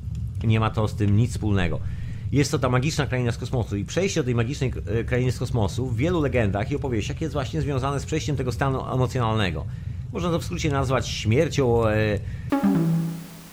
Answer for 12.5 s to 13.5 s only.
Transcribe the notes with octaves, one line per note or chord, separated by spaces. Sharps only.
C#4
G3
E3